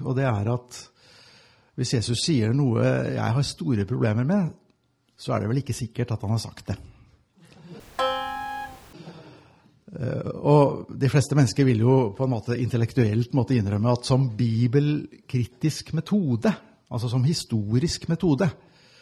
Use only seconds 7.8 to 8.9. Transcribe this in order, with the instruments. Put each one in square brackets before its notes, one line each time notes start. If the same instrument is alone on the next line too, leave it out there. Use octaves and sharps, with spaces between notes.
[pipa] C4 [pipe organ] G#5